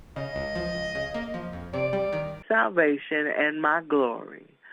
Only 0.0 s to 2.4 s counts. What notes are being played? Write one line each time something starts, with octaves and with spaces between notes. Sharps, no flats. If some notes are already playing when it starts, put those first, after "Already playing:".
C#3 D#5
C#2
F3
C#2
C#3
A#3
F3
F2
C3 D5
G3
D#3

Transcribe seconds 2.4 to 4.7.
salvation and my glory.